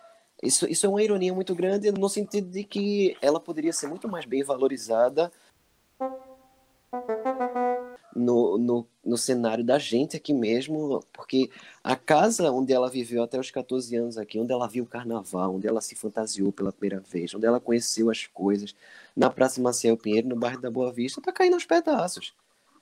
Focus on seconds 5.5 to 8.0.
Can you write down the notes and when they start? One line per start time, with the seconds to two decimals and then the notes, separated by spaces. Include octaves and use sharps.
6.01 C4
6.93 B3
7.09 A3
7.25 C4
7.40 B3
7.55 B3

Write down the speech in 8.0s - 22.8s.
no, no, no cenário da gente aqui mesmo, porque a casa onde ela viveu até os 14 anos aqui, onde ela viu o carnaval, onde ela se fantasiou pela primeira vez, onde ela conheceu as coisas, na Praça Maciel Pinheiro, no bairro da Boa Vista, tá caindo aos pedaços.